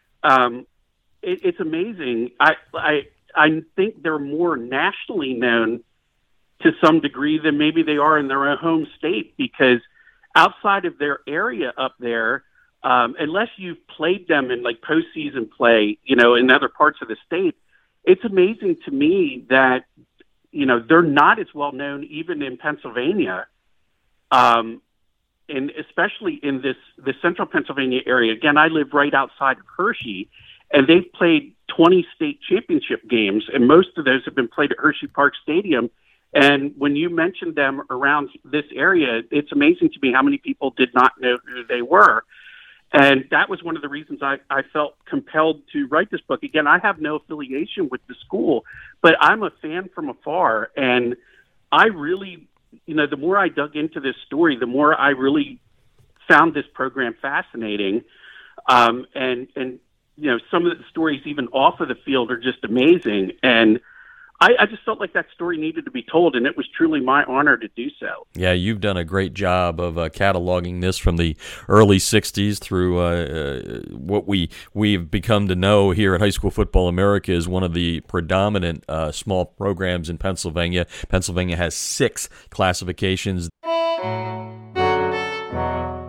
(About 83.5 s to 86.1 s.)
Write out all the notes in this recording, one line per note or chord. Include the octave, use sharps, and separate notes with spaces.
E4
A2 F#3
F#2 D3 F#3 F#4
A4
E2 B2 F#3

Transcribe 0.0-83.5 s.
um, it, it's amazing. I I I think they're more nationally known to some degree than maybe they are in their own home state because outside of their area up there, um, unless you've played them in like postseason play, you know, in other parts of the state, it's amazing to me that you know they're not as well known even in Pennsylvania, um, and especially in this the central Pennsylvania area. Again, I live right outside of Hershey, and they've played 20 state championship games, and most of those have been played at Hershey Park Stadium. And when you mentioned them around this area, it's amazing to me how many people did not know who they were. And that was one of the reasons I, I felt compelled to write this book. Again, I have no affiliation with the school, but I'm a fan from afar. And I really, you know, the more I dug into this story, the more I really found this program fascinating. Um, and, and, you know, some of the stories even off of the field are just amazing. And, I, I, just felt like that story needed to be told, and it was truly my honor to do so. Yeah, you've done a great job of uh, cataloging this from the early '60s through uh, uh, what we we've become to know here at High School Football America is one of the predominant uh, small programs in Pennsylvania. Pennsylvania has six classifications.